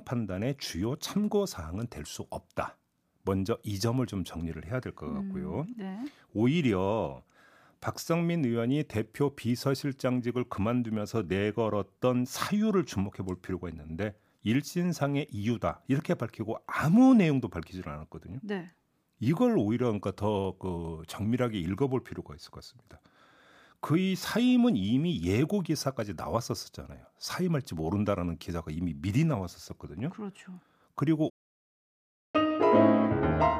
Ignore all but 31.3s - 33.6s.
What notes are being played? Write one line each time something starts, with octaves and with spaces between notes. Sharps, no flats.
D#4 D#6 F7
F4 G#4 A#4 E5 B5
A2 C4 C#4 D#4 E4
C#2
D#2
E5 F5 A#5 C6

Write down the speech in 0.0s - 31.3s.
판단의 주요 참고 사항은 될수 없다. 먼저 이 점을 좀 정리를 해야 될것 같고요. 음, 네. 오히려 박성민 의원이 대표 비서실장직을 그만두면서 내걸었던 사유를 주목해 볼 필요가 있는데 일신상의 이유다 이렇게 밝히고 아무 내용도 밝히질 않았거든요. 네. 이걸 오히려 그러니까 더그 정밀하게 읽어볼 필요가 있을 것 같습니다. 그의 사임은 이미 예고 기사까지 나왔었었잖아요. 사임할지 모른다라는 기사가 이미 미리 나왔었었거든요. 그렇죠. 그리고